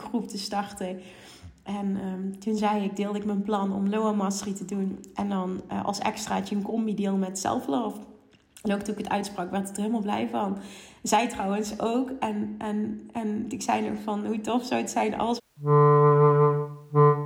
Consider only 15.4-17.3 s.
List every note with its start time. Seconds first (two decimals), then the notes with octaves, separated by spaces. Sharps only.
15.59 D3
16.92 D3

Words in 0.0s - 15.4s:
groep te starten. En um, toen zei ik, deelde ik mijn plan om Loa Mastery te doen. En dan uh, als extraatje een combi-deal met Self-Love. En ook toen ik het uitsprak, werd ik er helemaal blij van. Zij trouwens ook. En, en, en ik zei nog van, hoe tof zou het zijn als...